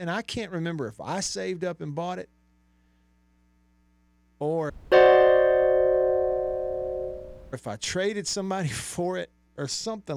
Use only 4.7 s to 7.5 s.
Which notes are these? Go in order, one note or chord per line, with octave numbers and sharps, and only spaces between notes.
F#4 C5 D5 D#5 F#5 C6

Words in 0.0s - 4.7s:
and I can't remember if I saved up and bought it or